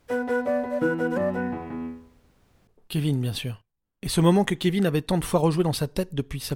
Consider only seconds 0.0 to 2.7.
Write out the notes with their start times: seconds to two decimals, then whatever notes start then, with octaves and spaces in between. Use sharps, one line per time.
0.09 B3 B4
0.27 B3 B4
0.45 B3 D5
0.63 B3
0.71 D5
0.81 E3 B4
0.98 B3 B4
1.10 B4
1.17 F#2 D5
1.34 B3 B4
1.52 E2
1.70 E2